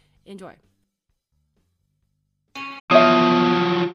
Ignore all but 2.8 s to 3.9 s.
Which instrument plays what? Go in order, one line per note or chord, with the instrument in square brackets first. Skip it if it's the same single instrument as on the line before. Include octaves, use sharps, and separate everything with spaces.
[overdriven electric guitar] F3 F#3 [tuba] B3 [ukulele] C#5 E5 [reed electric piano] D#6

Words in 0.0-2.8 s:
Enjoy.